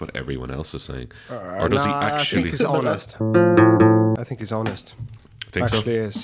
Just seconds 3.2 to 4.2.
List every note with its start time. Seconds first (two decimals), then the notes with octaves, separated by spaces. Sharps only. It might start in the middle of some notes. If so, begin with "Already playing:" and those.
Already playing: A2
3.34 F3
3.57 A2
3.80 A2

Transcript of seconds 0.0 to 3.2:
what everyone else is saying, or does he Uh, actually? I think he's honest.